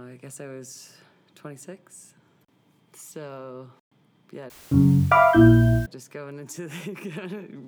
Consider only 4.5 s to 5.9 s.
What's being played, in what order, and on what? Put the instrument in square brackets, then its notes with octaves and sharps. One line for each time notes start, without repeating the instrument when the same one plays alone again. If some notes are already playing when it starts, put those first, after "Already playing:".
[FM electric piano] F#2 C#3
E5 F5 B5 D6 F6
A#1 A#2 E4 G6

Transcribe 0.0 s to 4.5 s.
I guess I was 26. So, yeah,